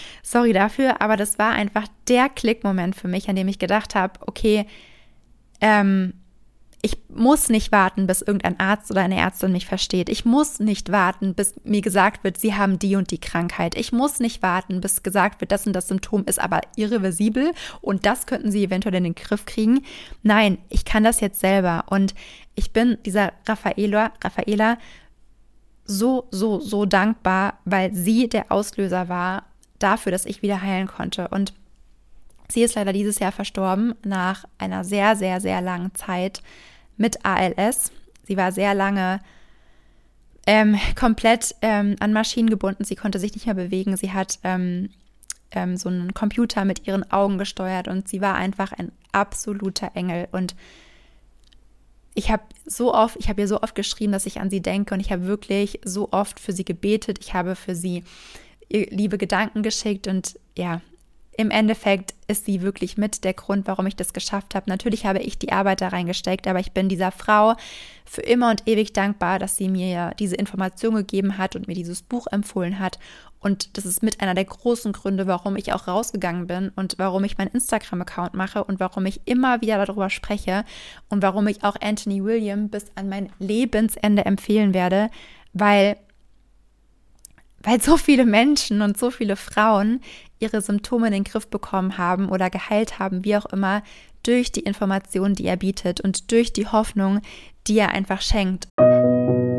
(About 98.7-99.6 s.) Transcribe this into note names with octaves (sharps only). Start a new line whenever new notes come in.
B2 D#5
B3
B2